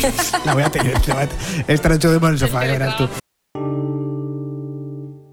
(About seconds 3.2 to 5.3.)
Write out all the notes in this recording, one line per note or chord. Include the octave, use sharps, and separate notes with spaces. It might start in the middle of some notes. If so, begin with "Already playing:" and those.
C#3 D4 D#4 G4 A4